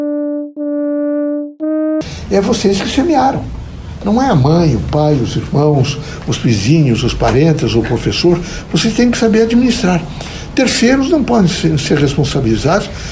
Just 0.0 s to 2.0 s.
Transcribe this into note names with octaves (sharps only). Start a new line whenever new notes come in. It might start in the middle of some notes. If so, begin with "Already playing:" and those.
Already playing: D4
D4
D#4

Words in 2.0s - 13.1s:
é vocês que semearam. Não é a mãe, o pai, os irmãos, os vizinhos, os parentes, o professor. Vocês têm que saber administrar. Terceiros não podem ser, ser responsabilizados